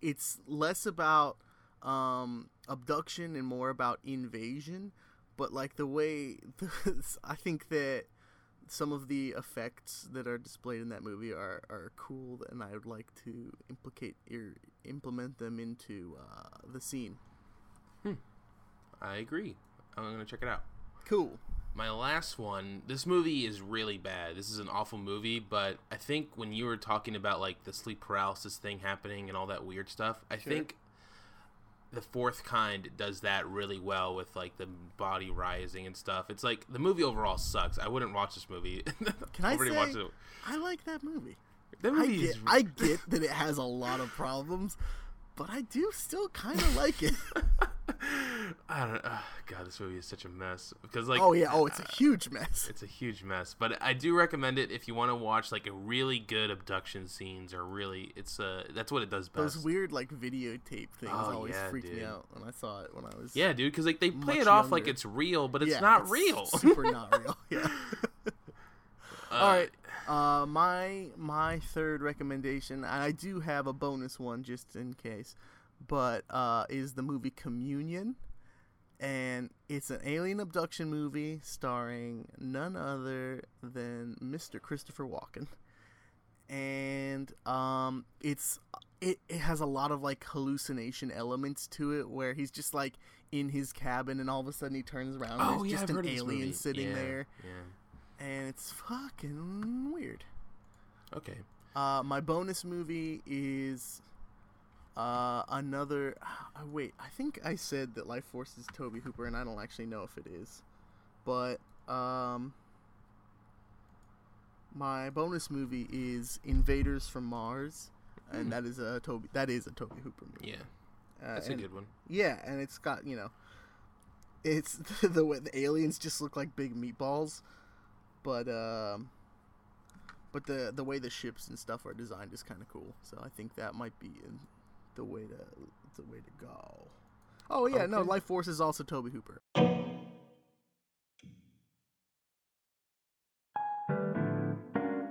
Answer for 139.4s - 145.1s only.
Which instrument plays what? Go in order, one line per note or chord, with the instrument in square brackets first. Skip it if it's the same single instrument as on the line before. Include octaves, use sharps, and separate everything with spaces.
[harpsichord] C#3 F3 A#3 B3 D#4
[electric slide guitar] G#5
D#3 G3 A3 B4
A2 D3 F3 A3 B3 E4
G#3 C#4 D4 F#4 A#4 F5